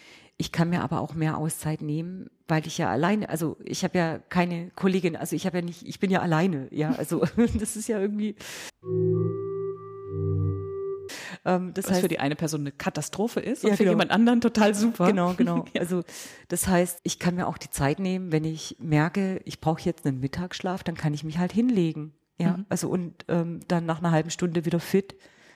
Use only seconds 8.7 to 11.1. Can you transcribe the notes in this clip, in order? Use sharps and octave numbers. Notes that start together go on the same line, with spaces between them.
A2 E3 F#4
G4
G4
G2 D#3
G4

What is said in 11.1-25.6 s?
ähm, das Was heißt, für die eine Person eine Katastrophe ist und ja, für genau. jemand anderen total super. Genau, genau. ja. Also das heißt, ich kann mir auch die Zeit nehmen, wenn ich merke, ich brauche jetzt einen Mittagsschlaf, dann kann ich mich halt hinlegen, ja, mhm. also und ähm, dann nach einer halben Stunde wieder fit